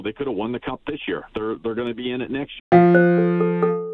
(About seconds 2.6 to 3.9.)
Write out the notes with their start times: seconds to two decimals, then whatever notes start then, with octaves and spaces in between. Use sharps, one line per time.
2.72 F3 F5
2.95 C5
3.18 A4
3.40 A4
3.62 A4